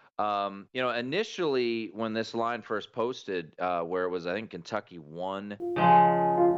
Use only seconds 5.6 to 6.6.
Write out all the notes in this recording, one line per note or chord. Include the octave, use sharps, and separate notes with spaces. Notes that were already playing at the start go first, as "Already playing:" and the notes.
Already playing: F4
C#3 F3 G#3
F4